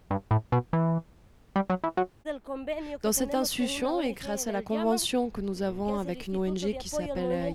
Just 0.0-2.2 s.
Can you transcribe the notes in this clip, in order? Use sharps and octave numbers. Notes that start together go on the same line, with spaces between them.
G2
A2
B2
E3
G3
F#3
E3
F#3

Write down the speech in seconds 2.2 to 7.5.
Dans cette institution et grâce à la convention que nous avons avec une ONG qui s'appelle